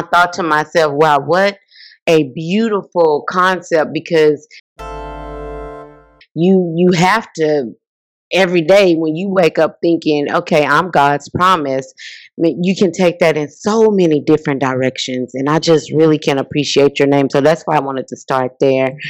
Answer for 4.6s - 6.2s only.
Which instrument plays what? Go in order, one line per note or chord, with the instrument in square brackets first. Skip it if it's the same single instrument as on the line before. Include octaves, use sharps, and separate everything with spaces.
[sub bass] G#1 [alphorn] D3 [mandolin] A4 [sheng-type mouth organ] C5 E5 F5